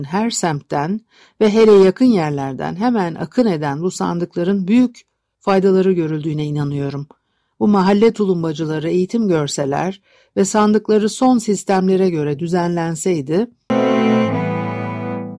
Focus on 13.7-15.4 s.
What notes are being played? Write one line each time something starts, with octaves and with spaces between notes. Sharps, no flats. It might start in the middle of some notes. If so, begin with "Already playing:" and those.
Already playing: B2 A3 C4
A2 E3 G3 B3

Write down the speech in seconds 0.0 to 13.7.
her semtten ve hele yakın yerlerden hemen akın eden bu sandıkların büyük faydaları görüldüğüne inanıyorum. Bu mahalle tulumbacıları eğitim görseler ve sandıkları son sistemlere göre düzenlenseydi,